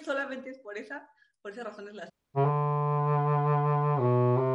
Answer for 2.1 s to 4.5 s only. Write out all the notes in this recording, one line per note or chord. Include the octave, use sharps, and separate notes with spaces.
C#3
D3
B2
C3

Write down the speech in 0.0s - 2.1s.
solamente es por esa, por esas razones las